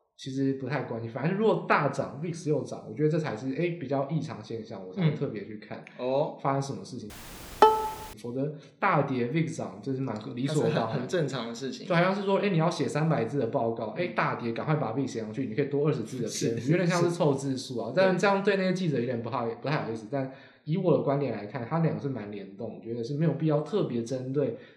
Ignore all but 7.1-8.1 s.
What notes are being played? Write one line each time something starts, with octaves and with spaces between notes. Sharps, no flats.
A4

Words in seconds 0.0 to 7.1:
其实不太关心，反正如果大涨，VIX 又涨，我觉得这才是诶、欸、比较异常现象，我才会特别去看哦发生什么事情。